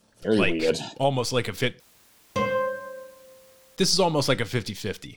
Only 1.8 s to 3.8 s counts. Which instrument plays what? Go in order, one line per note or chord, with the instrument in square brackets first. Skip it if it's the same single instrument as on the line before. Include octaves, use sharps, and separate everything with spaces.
[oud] C5